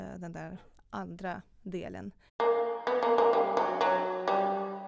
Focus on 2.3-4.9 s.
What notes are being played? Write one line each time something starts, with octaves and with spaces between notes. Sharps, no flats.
A#3
B3
A#3
A#3
G3
F#3
F#3
G3